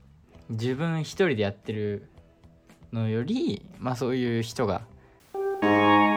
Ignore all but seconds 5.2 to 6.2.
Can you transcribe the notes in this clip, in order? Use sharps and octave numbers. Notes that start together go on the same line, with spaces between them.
G4
G#2 G#5 A#5 C#6